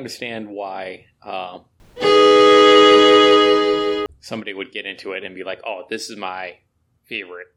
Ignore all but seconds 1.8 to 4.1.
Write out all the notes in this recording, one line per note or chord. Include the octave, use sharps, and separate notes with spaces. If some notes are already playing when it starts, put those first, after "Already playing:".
D#4 G#4 B4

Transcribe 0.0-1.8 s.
understand why um,